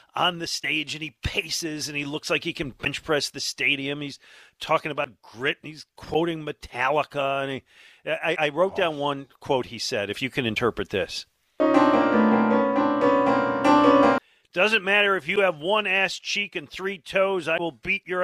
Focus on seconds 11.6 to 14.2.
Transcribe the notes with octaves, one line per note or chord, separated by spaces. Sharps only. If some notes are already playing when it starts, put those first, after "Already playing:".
Already playing: C#4 D#4 F4
C4 D4
A#3 C4
A3 B3
A#3 C4
B3 C#4
C4 D4
B3 C#4
A#3 C4
C4 D4
B3 C#4
A#3 C4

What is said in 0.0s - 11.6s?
on the stage and he paces and he looks like he can bench press the stadium. He's talking about grit and he's quoting Metallica. And he, I, I wrote down one quote he said, if you can interpret this.